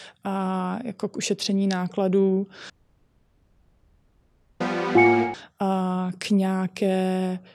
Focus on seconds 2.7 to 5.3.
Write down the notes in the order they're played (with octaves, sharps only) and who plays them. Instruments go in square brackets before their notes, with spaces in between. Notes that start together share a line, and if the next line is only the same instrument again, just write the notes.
[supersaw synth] F3 G3 B3
[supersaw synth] A2 A#3 [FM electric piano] F4 [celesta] F#5 G#5 C#7